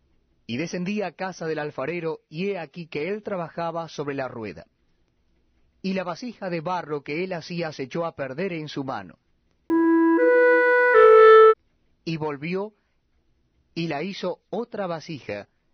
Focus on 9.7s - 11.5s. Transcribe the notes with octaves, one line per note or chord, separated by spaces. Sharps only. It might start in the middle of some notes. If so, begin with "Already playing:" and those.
Already playing: E4
B4
A4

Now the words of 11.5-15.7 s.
Y volvió, y la hizo otra vasija,